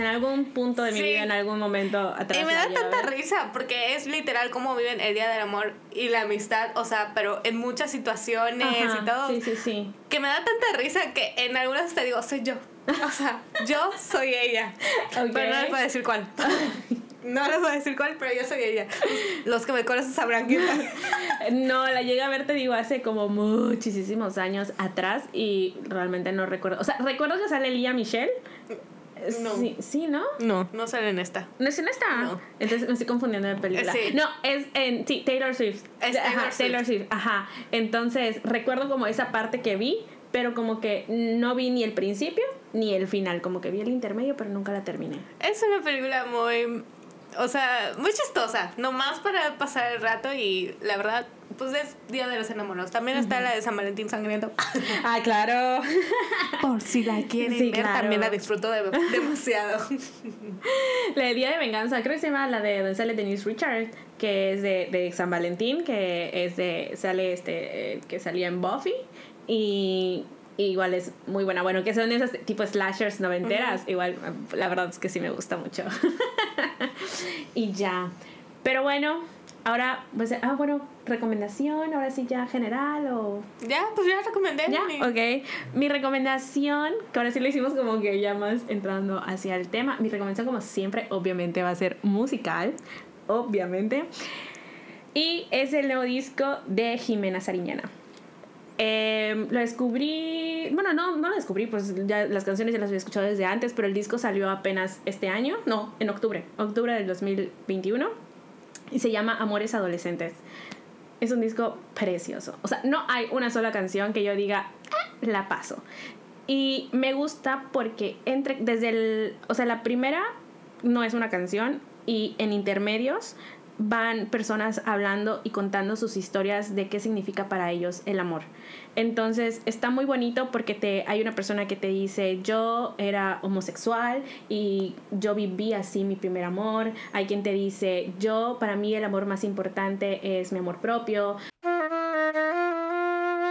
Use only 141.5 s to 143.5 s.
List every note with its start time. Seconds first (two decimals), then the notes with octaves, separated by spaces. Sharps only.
141.63 F4
141.80 D#4
141.89 E4
142.13 D#4
142.33 D#4
142.51 F4
142.71 E4
142.90 F4